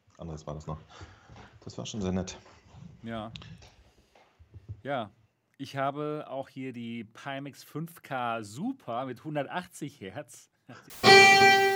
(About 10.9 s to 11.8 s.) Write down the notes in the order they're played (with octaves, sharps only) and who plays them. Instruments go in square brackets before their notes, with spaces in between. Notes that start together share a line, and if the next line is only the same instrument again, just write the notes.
[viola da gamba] G4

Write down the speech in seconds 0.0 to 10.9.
anderes war das noch. Das war schon sehr nett. Ja. Ja. Ich habe auch hier die Pimax 5K Super mit 180 Hertz.